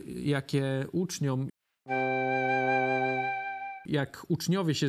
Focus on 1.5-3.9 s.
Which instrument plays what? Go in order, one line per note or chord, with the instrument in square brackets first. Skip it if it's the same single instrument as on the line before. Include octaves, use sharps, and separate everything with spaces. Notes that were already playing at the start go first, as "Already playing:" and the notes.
[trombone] C3 [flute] G5